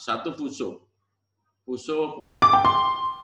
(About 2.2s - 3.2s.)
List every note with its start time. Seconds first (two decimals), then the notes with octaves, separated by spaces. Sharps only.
2.42 D6
2.53 G5
2.65 C6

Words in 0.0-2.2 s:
Satu Fuso. Fuso,